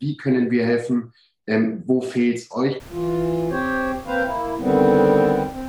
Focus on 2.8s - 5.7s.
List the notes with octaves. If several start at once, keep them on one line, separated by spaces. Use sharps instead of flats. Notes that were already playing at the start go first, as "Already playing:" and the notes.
E3 F4
C4 G4 C5 C#5
A#3 C4 B4 C5 F5
A#3 E4
D3 D#3 G3 B3 C4
C4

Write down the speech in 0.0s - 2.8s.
Wie können wir helfen? Ähm, wo fehlt es euch?